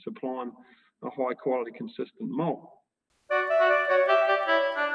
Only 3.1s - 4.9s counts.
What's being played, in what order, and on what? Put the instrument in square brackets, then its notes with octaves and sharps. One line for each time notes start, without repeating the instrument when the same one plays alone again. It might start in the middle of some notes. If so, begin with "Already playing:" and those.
[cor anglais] F#4 [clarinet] D5
[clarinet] E5
[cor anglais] F#4
[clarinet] D5
[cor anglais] F#4 [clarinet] C#5
[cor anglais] G4 [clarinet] E5
[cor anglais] G4 [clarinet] D5
[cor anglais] E4 [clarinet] C#5
[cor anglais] D4 [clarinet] D5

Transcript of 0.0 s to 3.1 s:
supplying a high quality, consistent malt.